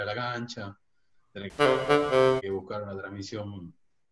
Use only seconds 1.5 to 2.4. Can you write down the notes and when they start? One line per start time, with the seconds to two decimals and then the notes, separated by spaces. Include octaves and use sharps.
1.60 D3
1.66 C3
1.89 D3
2.11 C3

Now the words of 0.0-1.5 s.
a la cancha, tenés